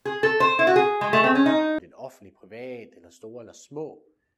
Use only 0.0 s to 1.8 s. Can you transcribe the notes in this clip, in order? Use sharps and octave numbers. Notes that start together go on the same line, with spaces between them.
G#4
A4
C5
E4
F#4
G#4
G#3
A3
C4
C#4
D#4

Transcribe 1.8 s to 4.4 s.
den offentlige, privat, eller store eller små